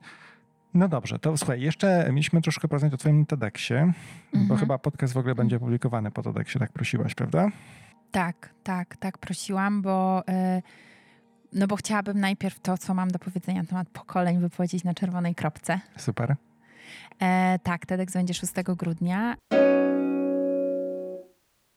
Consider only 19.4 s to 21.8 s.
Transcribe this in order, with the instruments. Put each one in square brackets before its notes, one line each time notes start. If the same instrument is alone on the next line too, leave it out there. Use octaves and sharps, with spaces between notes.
[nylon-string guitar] F#3 B3 C#4 D#4